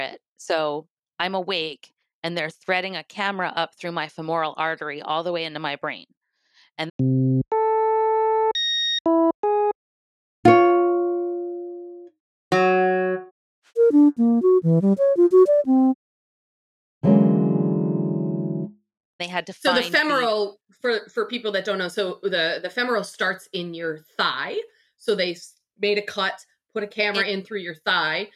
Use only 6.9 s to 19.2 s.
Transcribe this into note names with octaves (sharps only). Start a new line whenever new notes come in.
C3
A4
A#6
E4
G#4
F4 C#5
F#3
A#4
D4
A#3
F#4
E3
G3
C#5
F4
F#4
D5
C4
D3 E3 F#3 G#3 A#3 C#4